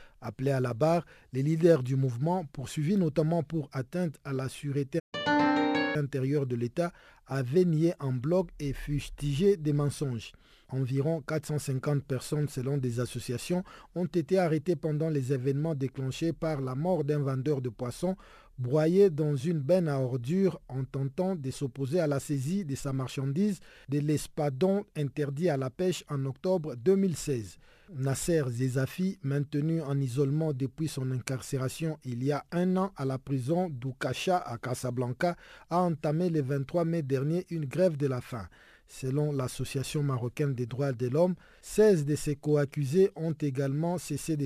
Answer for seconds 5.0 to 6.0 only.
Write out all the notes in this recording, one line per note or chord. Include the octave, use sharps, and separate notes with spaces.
D5
D4
C4
A#4
C#5